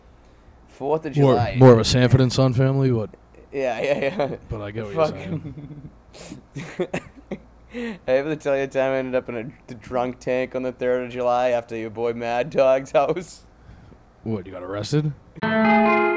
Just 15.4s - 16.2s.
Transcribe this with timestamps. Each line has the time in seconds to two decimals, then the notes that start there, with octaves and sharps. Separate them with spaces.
15.43 A3
15.65 G#4
15.86 F4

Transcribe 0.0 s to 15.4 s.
Fourth of More, July. more of a Sanford and Son family, but Yeah, yeah, yeah. but I get what you're saying. Fucking. I have to tell you a time I ended up in a drunk tank on the 3rd of July after your boy Mad Dog's house. What you got arrested?